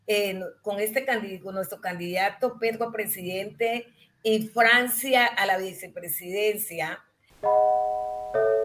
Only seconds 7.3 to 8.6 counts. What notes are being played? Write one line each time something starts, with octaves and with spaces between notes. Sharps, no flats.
G#4 D#5 F#5 B5
A4 C#5 E5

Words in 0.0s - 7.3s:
con este nuestro candidato Pedro presidente y Francia a la vicepresidencia,